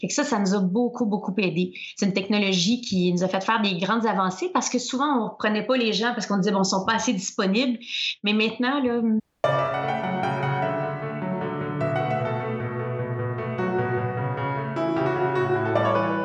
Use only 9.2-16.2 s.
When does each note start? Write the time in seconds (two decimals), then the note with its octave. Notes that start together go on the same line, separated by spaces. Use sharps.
9.44 C#3 D5
9.59 E5
9.64 C#3
9.74 F#5
9.83 A3
9.88 G5
10.03 F#3 F#5
10.23 C#3 G5
10.43 C#3 F#5
10.62 D3 E5
10.82 D3
11.02 A3
11.22 F#3
11.41 D3
11.61 D3
11.80 B2 E5
11.96 A3 F#5
12.10 E5
12.20 B2 A4
12.40 A3
12.60 B2
12.79 A3
12.99 B2
13.19 B2
13.38 A3
13.58 F#3 F#4
13.78 B2
13.97 B2
14.17 C#3
14.37 C#3
14.57 A3
14.76 E3 E4
14.96 C#3 G4
15.06 F#4
15.16 C#3
15.35 A2 F#4
15.55 A2
15.65 A4
15.75 G3 D5
15.85 C#5
15.95 E3 B4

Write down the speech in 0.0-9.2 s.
Fait que ça, ça nous a beaucoup, beaucoup aidé. C'est une technologie qui nous a fait faire des grandes avancées parce que souvent, on ne prenait pas les gens parce qu'on disait, bon, ils sont pas assez disponibles. Mais maintenant, là,